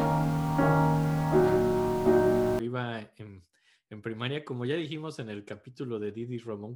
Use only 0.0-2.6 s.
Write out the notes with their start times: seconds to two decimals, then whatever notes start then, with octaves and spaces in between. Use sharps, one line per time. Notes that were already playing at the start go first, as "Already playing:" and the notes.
Already playing: D#3 A#3 C#4
0.58 D#3 A#3 C#4
1.32 A#2 F#3 D#4
2.06 A#2 F#3 D#4